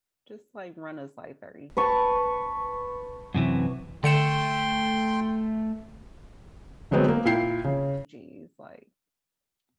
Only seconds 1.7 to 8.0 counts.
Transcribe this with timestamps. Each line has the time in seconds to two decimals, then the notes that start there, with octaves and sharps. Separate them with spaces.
1.77 B4 A5 C#6
3.34 F#2 C3 E3
4.04 D3 A3 G5 C6 C#7 E7
6.91 D3 F#3 G#3 B3 C4
7.08 A#3
7.25 A#2 E4 G5 C7
7.64 C#3